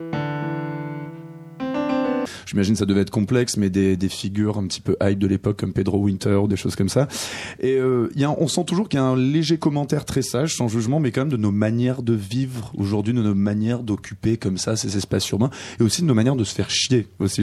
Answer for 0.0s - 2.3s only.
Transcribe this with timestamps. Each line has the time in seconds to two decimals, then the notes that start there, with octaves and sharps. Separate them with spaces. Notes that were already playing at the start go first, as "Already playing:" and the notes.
Already playing: E3
0.13 D3
0.42 E3
1.60 C4
1.74 D4
1.89 C4
2.04 B3